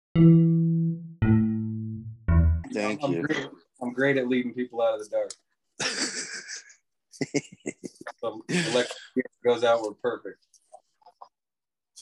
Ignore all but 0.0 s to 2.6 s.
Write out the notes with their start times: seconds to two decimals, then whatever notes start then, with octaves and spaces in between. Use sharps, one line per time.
0.16 E3
1.22 A2
2.28 E2